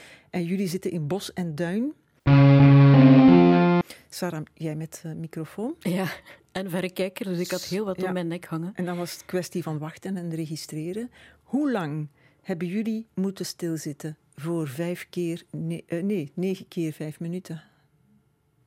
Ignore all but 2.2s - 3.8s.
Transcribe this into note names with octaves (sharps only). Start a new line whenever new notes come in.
C#3
C#3
C4
F3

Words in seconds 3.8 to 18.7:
Sarah, jij met uh, microfoon. Ja, en verrekijker, dus ik had heel wat ja. om mijn nek hangen. En dan was het kwestie van wachten en registreren. Hoe lang hebben jullie moeten stilzitten voor vijf keer, nee, uh, nee negen keer vijf minuten?